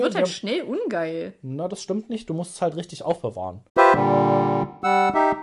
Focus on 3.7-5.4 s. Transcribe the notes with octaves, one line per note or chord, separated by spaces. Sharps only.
F4 G4 B4 C5 E5
A#2 D3 G3
G3 F#5 E6
D#4 G4 E5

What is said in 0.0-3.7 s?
wird halt wir- schnell ungeil. Na, das stimmt nicht. Du musst es halt richtig aufbewahren.